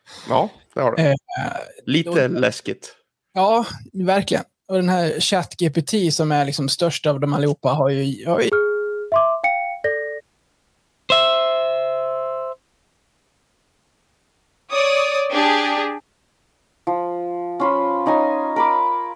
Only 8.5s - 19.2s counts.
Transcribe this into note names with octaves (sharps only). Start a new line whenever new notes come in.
G#4 F6
E5 C6 D6
F5 G5 C#7
A4 D5 A#6
C5 E5
C#5 D5 D#6
D4 G4 G#4
F3
C#4 F4 B5
C#4 D#4 D#5 G#5
A#4 B5 D6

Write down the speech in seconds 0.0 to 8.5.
Ja, det har det. Eh, Lite då- läskigt. Ja, verkligen. Och den här ChatGPT som är liksom störst av dem allihopa har ju, har ju